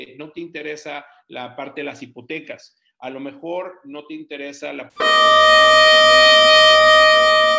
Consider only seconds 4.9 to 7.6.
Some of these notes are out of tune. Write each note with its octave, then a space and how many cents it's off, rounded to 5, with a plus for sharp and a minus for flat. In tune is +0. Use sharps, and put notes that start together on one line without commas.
D#5 +0 D6 +0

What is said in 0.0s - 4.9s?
no te interesa la parte de las hipotecas, a lo mejor no te interesa la